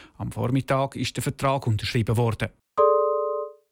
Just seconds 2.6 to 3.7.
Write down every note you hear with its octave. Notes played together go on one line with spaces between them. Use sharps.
G#4 A4 D5 C6 D#6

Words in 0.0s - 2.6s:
Am Vormittag ist der Vertrag unterschrieben worden.